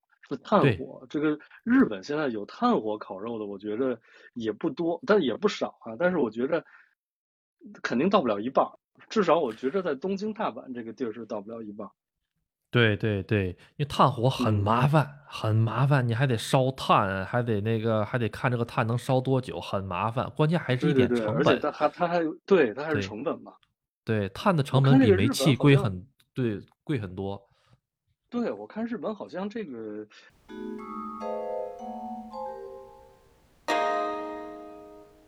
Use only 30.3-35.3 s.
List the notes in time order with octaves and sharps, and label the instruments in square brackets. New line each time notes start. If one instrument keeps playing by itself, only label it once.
[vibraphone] A3 B3 D#4 F#4 G#4
G#3 A3 C#6 D#6 E6
G#4 B4 C5 D#5 F5 A5
A3 A#3 F#5
C5 G#5 A5 C6
G4 A#4
[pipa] G#3 A#3 D#4